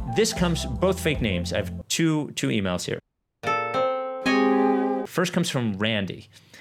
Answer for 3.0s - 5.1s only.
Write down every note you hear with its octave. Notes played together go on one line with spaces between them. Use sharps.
A#2 A4
C4
G#3 C4 G4 C#5 D#5 G#5